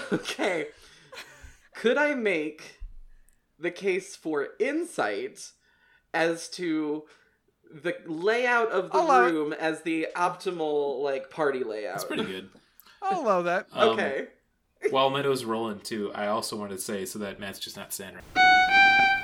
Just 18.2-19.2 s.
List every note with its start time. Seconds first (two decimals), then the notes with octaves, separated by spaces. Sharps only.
18.36 F#5
18.72 G5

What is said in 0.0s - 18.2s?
okay. Could I make the case for insight as to the layout of the I'll allow it. room as the optimal like party layout? It's pretty good. I'll allow that. Um, Okay. While Meadow's rolling too, I also wanted to say so that Matt's just not standing